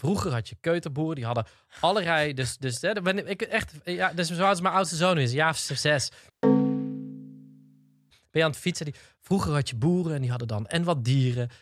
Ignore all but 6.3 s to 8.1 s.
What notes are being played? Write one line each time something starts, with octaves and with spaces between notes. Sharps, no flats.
D3 G#3 C4 A4 B4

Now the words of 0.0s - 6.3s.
Vroeger had je keuterboeren, die hadden allerlei. Dus, dus hè, dan ben ik echt. Ja, dus zoals mijn oudste zoon is, een jaar of zes.